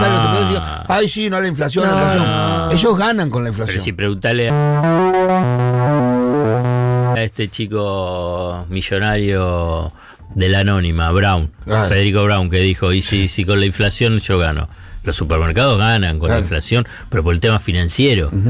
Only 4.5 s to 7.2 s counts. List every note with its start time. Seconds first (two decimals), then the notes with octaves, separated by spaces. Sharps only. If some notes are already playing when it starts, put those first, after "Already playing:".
Already playing: D3
4.83 E3
4.99 F#3
5.13 F#3
5.29 F#3
5.43 B2
5.59 B2
5.73 B2
5.87 D3
5.99 B2
6.33 D3
6.44 A2
6.54 B2
6.64 B2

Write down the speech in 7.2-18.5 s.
a este chico millonario de la anónima, Brown, Claro. Federico Brown, que dijo, y si, si con la inflación yo gano. Los supermercados ganan con la inflación, pero por el tema financiero,